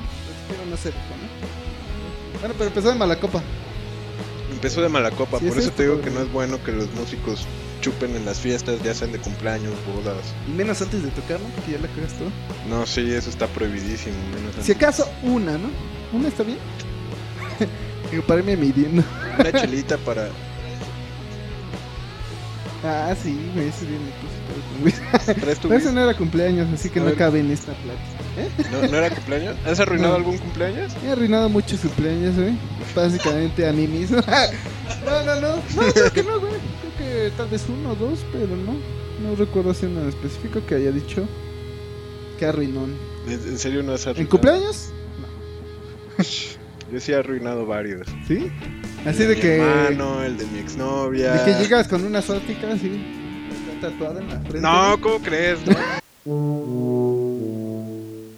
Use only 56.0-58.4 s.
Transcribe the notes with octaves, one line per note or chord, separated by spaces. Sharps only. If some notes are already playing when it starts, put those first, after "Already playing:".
D3
B2
A2